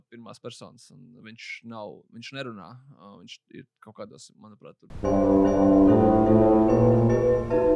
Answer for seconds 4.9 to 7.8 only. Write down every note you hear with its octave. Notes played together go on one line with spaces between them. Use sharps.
G2 C5 E5 G#5 C6
G2 C5 E5 G#5 C6
A2 F4 A4 C5 E5
A2 F4 A4 C5 E5
A#2 G4 B4 D#5 G#5 C6
G4 B4 D#5 G#5 C6
D#4 F#4 B4 E5 A5